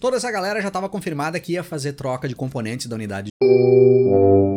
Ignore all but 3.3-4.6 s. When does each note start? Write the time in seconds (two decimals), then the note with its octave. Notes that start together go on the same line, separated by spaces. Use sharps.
3.42 B2 G4
4.06 G2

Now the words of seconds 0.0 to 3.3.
Toda essa galera já estava confirmada que Leclerc ia fazer troca de componentes da unidade